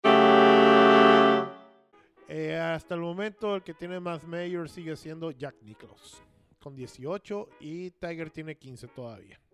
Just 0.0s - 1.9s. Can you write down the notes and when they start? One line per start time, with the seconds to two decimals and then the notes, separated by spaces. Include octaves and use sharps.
0.05 C#3 F#3 A3 G4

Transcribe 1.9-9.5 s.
Eh, hasta el momento el que tiene más mayor sigue siendo Jack Nicklaus. Con 18 y Tiger tiene 15 todavía.